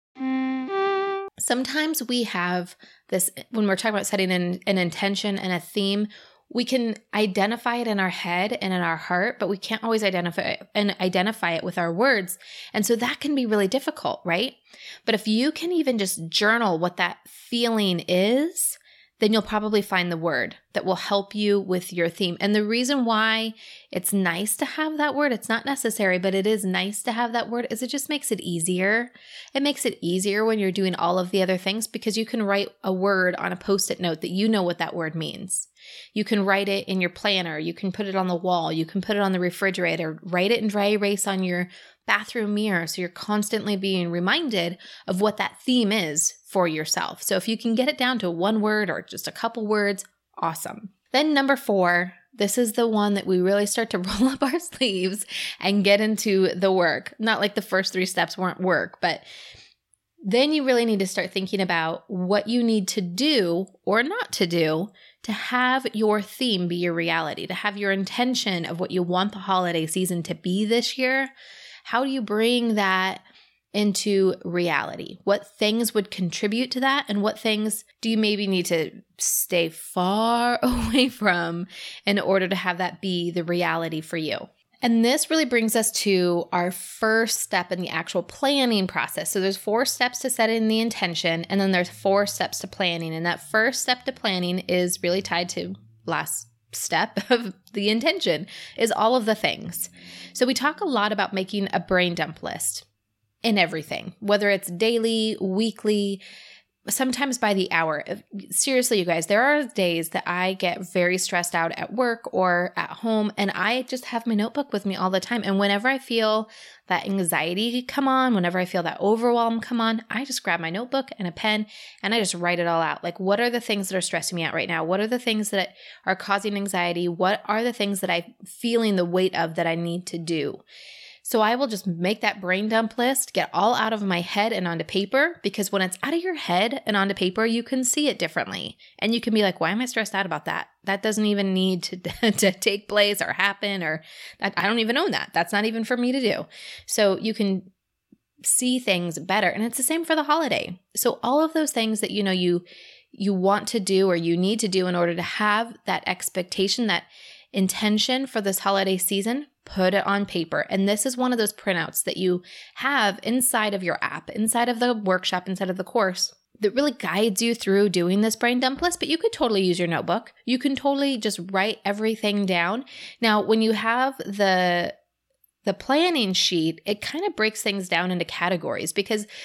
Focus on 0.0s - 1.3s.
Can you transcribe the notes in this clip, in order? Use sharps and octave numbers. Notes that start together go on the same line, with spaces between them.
C4
G4